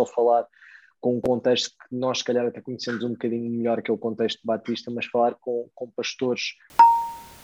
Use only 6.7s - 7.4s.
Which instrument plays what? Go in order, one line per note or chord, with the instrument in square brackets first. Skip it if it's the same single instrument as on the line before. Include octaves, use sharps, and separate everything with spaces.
[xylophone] A#5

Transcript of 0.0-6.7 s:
falar com um contexto que nós se calhar até conhecemos um bocadinho melhor que é o contexto batista, mas falar com, com pastores